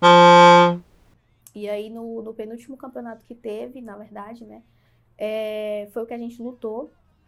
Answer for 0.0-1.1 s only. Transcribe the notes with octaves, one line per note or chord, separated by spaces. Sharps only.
F3